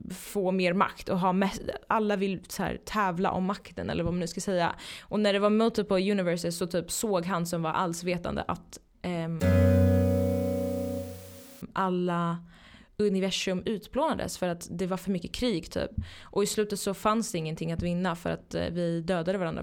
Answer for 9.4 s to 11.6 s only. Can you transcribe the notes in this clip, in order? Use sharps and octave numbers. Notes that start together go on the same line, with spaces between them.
F#2 B3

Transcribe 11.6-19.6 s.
alla universum utplånades för att det var för mycket krig typ. Och i slutet så fanns det ingenting att vinna för att eh, vi dödade varandra